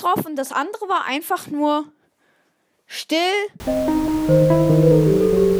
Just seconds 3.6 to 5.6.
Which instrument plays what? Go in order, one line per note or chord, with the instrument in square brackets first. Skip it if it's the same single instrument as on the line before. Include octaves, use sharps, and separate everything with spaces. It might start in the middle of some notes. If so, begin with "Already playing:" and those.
[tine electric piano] C4 [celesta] D#5
[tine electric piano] D#4
D#4
[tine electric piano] D#3 [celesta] C5
[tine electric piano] E4
D#3
[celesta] B4
[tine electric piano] D#4 [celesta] A4
[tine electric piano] F#3 [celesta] G4
[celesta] A4
[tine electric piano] F#3 [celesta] G4